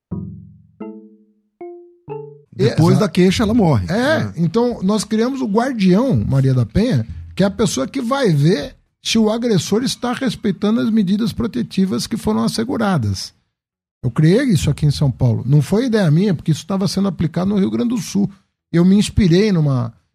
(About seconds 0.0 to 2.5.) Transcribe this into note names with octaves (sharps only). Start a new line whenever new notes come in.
F2 A2 D#3 F3 G3
G#3 A3 E4 A4
F4
D3 G#4 A4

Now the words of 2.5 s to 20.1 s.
Depois da queixa ela morre. É, é, então nós criamos o guardião Maria da Penha, que é a pessoa que vai ver se o agressor está respeitando as medidas protetivas que foram asseguradas. Eu criei isso aqui em São Paulo. Não foi ideia minha, porque isso estava sendo aplicado no Rio Grande do Sul. Eu me inspirei numa,